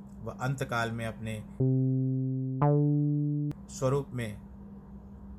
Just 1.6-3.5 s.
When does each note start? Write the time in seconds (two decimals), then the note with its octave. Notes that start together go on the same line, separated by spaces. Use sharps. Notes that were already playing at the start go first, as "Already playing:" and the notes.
Already playing: C3
2.62 D3